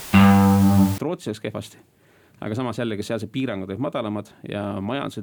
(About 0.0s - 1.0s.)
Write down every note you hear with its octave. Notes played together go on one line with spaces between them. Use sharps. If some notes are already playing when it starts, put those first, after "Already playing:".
G2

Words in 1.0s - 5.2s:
et Rootsi läks kehvasti. Aga samas jällegi sealsed piirangud olid madalamad ja majanduse